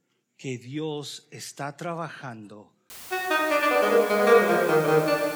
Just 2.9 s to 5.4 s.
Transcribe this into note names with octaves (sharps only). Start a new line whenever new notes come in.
F#4
D#4
D4
D4
B3
G#3
A#3
G#3
B3
A#3
G#3
F#3
F3
D#3
D3
D#3
D4